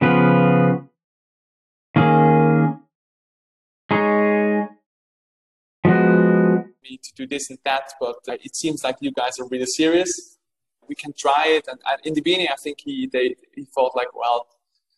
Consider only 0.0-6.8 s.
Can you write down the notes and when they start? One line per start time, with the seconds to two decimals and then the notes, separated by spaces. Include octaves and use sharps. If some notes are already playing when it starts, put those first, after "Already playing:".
0.01 C#3 F3 B3 F4 B4
1.96 D#3 A#3 C#4 G#4
3.91 G#3 D#4 G#4 C#5
5.85 F3 G#3 B3 F#4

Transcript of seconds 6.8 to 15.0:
me to do this and that, but uh, it seems like you guys are really serious we can try it. And, in the beginning, I think he they he thought like, well,